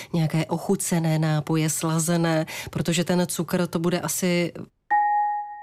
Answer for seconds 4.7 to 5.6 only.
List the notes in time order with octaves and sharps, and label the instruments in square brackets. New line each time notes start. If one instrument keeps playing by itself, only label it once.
[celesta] G#5 A#6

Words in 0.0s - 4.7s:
nějaké ochucené nápoje, slazené, protože ten cukr to bude asi